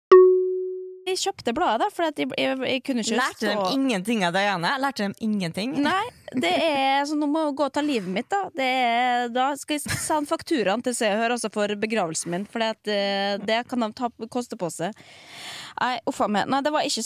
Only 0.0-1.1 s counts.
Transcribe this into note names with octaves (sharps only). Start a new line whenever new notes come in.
F#4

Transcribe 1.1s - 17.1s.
jeg kjøpte bladet, for jeg, jeg, jeg kunne ikke Lærte dem ingenting av Diane? Lærte dem ingenting? Nei, det er så nå må jeg gå og ta livet mitt, da. Det er, da skal jeg sende fakturaen til Se og Hør for begravelsen min, for det, det kan de ta, koste på seg. Nei, uffa meg. Nei, det var ikke